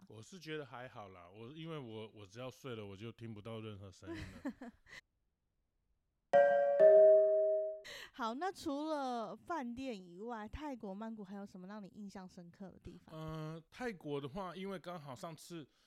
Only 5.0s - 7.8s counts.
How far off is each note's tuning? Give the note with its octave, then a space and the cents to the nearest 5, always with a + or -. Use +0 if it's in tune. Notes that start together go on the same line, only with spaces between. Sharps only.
C#5 +45 F5 +0
G4 +25 D#5 +20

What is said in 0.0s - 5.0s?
我是觉得还好啦，我因为我我只要睡了，我就听不到任何声音了。